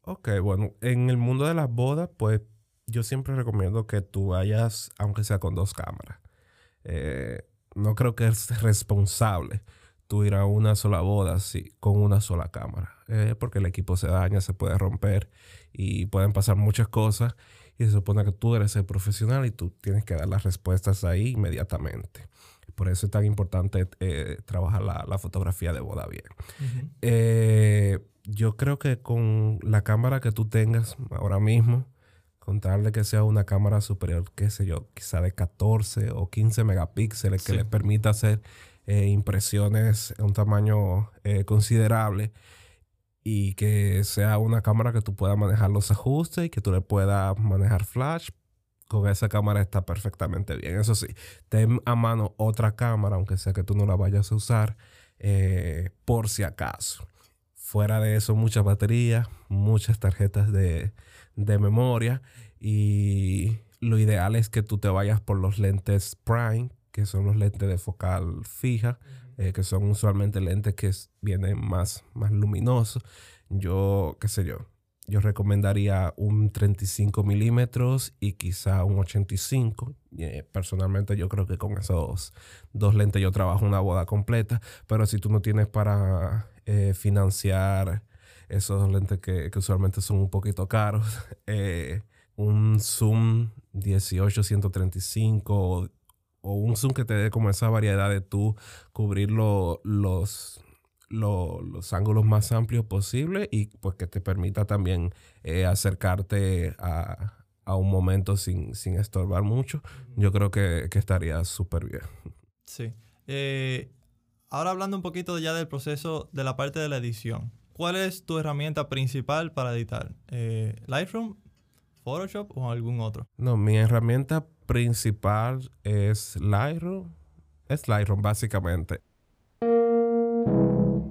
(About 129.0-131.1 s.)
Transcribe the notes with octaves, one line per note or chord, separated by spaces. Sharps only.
A#3
C2 E3 G#3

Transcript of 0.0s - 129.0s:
Ok, bueno, en el mundo de las bodas, pues yo siempre recomiendo que tú vayas, aunque sea con dos cámaras. Eh, no creo que es responsable tú ir a una sola boda sí, con una sola cámara, eh, porque el equipo se daña, se puede romper y pueden pasar muchas cosas y se supone que tú eres el profesional y tú tienes que dar las respuestas ahí inmediatamente. Por eso es tan importante eh, trabajar la, fotografía de boda bien. Eh, yo creo que con la cámara que tú tengas ahora mismo, contarle que sea una cámara superior, qué sé yo, quizá de 14 o 15 megapíxeles, que le permita hacer eh, impresiones en un tamaño considerable y que sea una cámara que tú puedas manejar los ajustes y que tú le puedas manejar flash con esa cámara está perfectamente bien. Eso sí, ten a mano otra cámara, aunque sea que tú no la vayas a usar, eh, por si acaso. Fuera de eso, muchas baterías, muchas tarjetas de, memoria y lo ideal es que tú te vayas por los lentes prime, que son los lentes de focal fija, eh, que son usualmente lentes que vienen más, más luminosos. Yo, qué sé yo, yo recomendaría un 35 milímetros y quizá un 85. Eh, personalmente yo creo que con esos dos lentes yo trabajo una boda completa, pero si tú no tienes para eh, financiar esos lentes que, usualmente son un poquito caros, eh, un zoom 18-135 o, un zoom que te dé como esa variedad de tú cubrir los los ángulos más amplios posibles y pues que te permita también eh, acercarte a, un momento sin, estorbar mucho, yo creo que, estaría súper bien. Sí. Eh, ahora hablando un poquito ya del proceso de la parte de la edición. ¿Cuál es tu herramienta principal para editar? Eh, ¿Lightroom, Photoshop o algún otro? No, mi herramienta principal es Lightroom. Es Lightroom, básicamente.